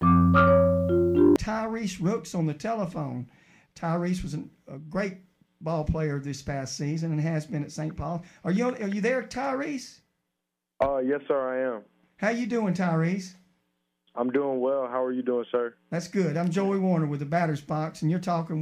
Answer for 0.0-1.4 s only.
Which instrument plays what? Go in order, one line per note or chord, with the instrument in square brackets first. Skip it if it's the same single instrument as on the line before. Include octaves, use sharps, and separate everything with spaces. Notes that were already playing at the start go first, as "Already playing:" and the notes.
[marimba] F#2 F3 C4 D6
C#5 D6 D#6 F6
C#5
F4
D4 F4 G4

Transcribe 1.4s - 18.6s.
Tyrese Rooks on the telephone. Tyrese was an, a great ball player this past season and has been at St. Paul. Are you are you there, Tyrese? Uh, yes, sir, I am. How you doing, Tyrese? I'm doing well. How are you doing, sir? That's good. I'm Joey Warner with the Batter's Box, and you're talking